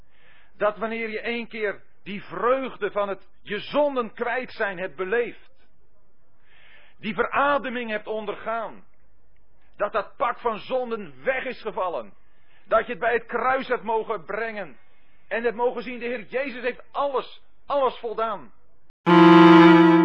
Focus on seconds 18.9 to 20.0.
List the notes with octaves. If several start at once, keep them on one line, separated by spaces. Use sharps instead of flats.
F3 E4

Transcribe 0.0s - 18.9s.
Dat wanneer je één keer die vreugde van het je zonden kwijt zijn hebt beleefd, die verademing hebt ondergaan. Dat dat pak van zonden weg is gevallen. Dat je het bij het kruis hebt mogen brengen. En hebt mogen zien, de Heer Jezus heeft alles, alles voldaan.